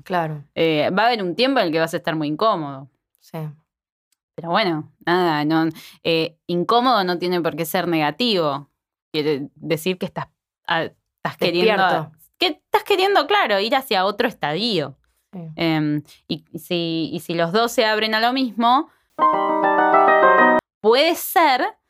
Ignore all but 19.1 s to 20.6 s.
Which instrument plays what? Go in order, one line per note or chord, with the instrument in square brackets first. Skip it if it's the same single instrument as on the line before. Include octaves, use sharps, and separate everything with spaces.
[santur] D#4 C6
G3 B5
D#4
G3 A5
D#4 F#5
G3 E5
D#4 D#5
F#3 C5
B3 D#4 D#5